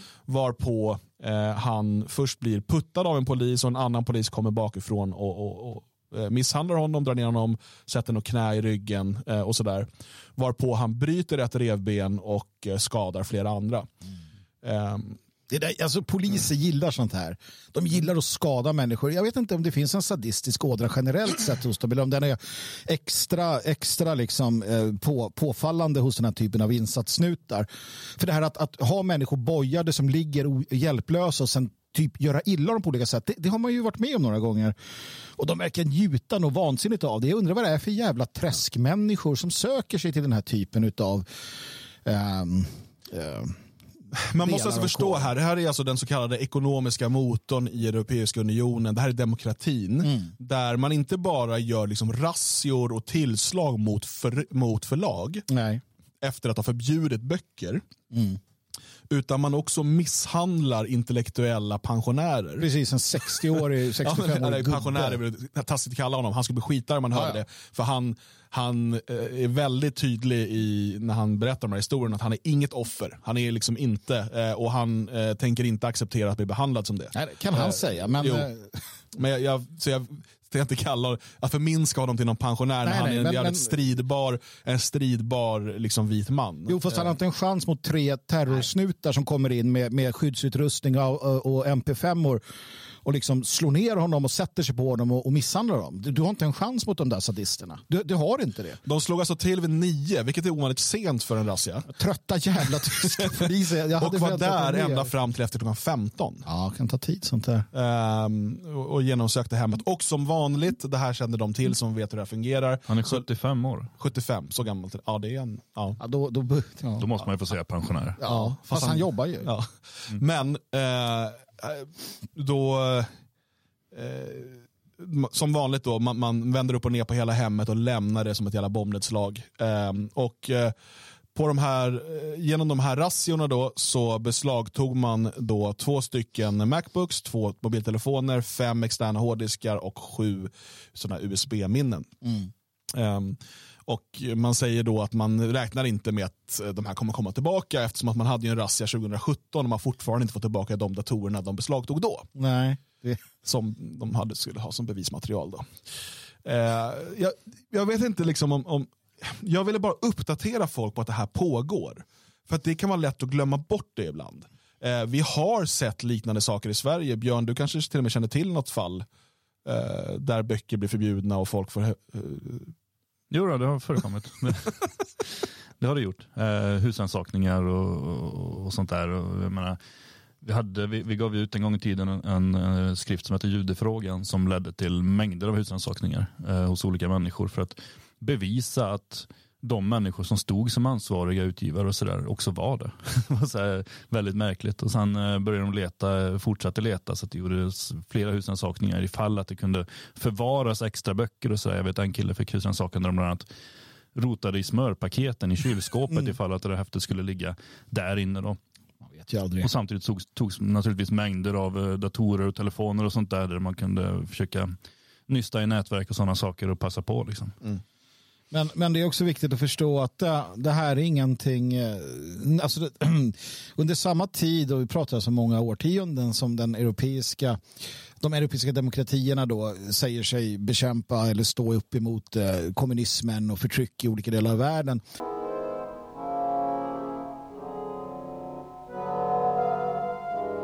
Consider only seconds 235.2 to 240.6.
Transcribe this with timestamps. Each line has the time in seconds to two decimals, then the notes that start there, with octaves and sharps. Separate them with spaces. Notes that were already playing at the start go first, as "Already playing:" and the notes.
Already playing: D#3 G#3 B3 E4
235.42 C5
236.11 C#3 F3 A#3 C#4 E4
236.80 G#4
236.91 G4
237.01 G#4
237.49 F2 D3 F#3 G#4
237.56 G4
237.63 G#4
238.88 G2 D3 F#3 B3 B4
239.57 F5
240.26 G2 E3 G#3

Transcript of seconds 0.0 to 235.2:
Varpå eh, han först blir puttad av en polis och en annan polis kommer bakifrån och, och, och Eh, misshandlar honom, drar ner honom, sätter något knä i ryggen eh, och sådär. Varpå han bryter ett revben och eh, skadar flera andra. Ehm, Det där, alltså, poliser gillar sånt här. De gillar att skada människor. Jag vet inte om det finns en sadistisk ådra generellt sett hos dem, eller om den är extra, extra liksom, eh, på, påfallande hos den här typen av insatssnutar. För det här att, att ha människor bojade som ligger o- hjälplösa och sen typ göra illa dem på olika sätt, det, det har man ju varit med om några gånger. Och de verkar njuta något vansinnigt av det. Jag undrar vad det är för jävla träskmänniskor som söker sig till den här typen av ehm, ehm, Man måste alltså förstå här, det här är alltså den så kallade ekonomiska motorn i Europeiska unionen. Det här är demokratin. Mm. Där man inte bara gör liksom razzior och tillslag mot, för, mot förlag nej. efter att ha förbjudit böcker. Mm. Utan man också misshandlar intellektuella pensionärer. Precis, en 60-årig, Ja, 65-årig men, eller pensionär är taskigt att kalla honom. Han skulle bli skitare om man hörde det. För han, han eh, är väldigt tydlig i, när han berättar den här historien att han är inget offer. Han är liksom inte, eh, och han eh, tänker inte acceptera att bli behandlad som det. Nej, det kan han Eh, säga, men... jo. Men jag, jag, så jag ska inte kalla, att förminska honom till någon pensionär när Nej, han nej, är en men- jävligt men- stridbar, en stridbar liksom, vit man. Jo, fast han har inte en chans mot tre snutar som kommer in med, med skyddsutrustning och, och, och MP5-or och liksom slår ner honom och sätter sig på honom och, och misshandlar dem. Du, du har inte en chans mot de där sadisterna. Du, du har inte det. De slog alltså till vid nio, vilket är ovanligt sent för en razzia. Trötta jävla tyska poliser. Jag hade Och var där ända fram till efter klockan 15. Ja, kan ta tid sånt där. Ehm, och, och genomsökte hemmet. Och som vanligt, det här kände de till som vet hur det här fungerar. Han är 75 år. 75, så gammalt. Ja, det är en... Ja. Ja, då, då, ja. Då måste man ju få säga pensionär. ja, fast, han, jobbar ju. Ja. Men eh, då, eh, som vanligt då, man, man vänder upp och ner på hela hemmet och lämnar det som ett jävla bombnedslag. Eh, och eh, på de här, eh, genom de här razziorna då så beslagtog man då två stycken Macbooks, två mobiltelefoner, fem externa hårddiskar och sju sådana USB-minnen. Ehm, och man säger då att man räknar inte med att eh, de här kommer komma tillbaka eftersom att man hade ju en razzia 2017 och man fortfarande inte fått tillbaka de datorerna de beslagtog då. Nej. Det, Som de hade, skulle ha som bevismaterial. Då. Eh, jag, jag vet inte liksom om, om... Jag ville bara uppdatera folk på att det här pågår. För att det kan vara lätt att glömma bort det ibland. Eh, vi har sett liknande saker i Sverige. Björn, du kanske till och med känner till något fall eh, där böcker blir förbjudna och folk får... Eh, jo, då, det har förekommit. det har det gjort. Eh, husrannsakningar och, och, och, sånt där. Och, jag menar, vi, hade, vi, vi gav ut en gång i tiden en, en, en skrift som heter Judefrågan som ledde till mängder av husrannsakningar eh, hos olika människor för att bevisa att de människor som stod som ansvariga utgivare och sådär också var det. det var så väldigt märkligt. Och sen eh, började de leta, fortsatte leta så att det gjordes flera husrannsakningar ifall att det kunde förvaras extra böcker och sådär. Jag vet en kille fick husrannsakan där de bland annat rotade i smörpaketen i kylskåpet mm. ifall att det häftet skulle ligga där inne. Då. Och samtidigt togs, togs naturligtvis mängder av eh, datorer och telefoner och sånt där där man kunde försöka nysta i nätverk och sådana saker och passa på. Liksom. Mm. Men, men det är också viktigt att förstå att det, det här är ingenting, eh, alltså det, under samma tid, och vi pratar alltså så många årtionden som den europeiska, de europeiska demokratierna då säger sig bekämpa eller stå upp emot eh, kommunismen och förtryck i olika delar av världen,